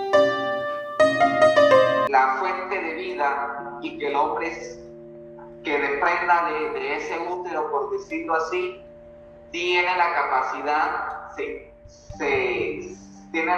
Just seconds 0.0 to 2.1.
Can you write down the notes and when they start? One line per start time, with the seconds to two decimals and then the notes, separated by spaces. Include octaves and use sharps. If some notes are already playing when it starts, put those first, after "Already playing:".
Already playing: G4
0.13 D5
1.00 D#5
1.20 F5
1.42 D#5
1.56 D5
1.71 C5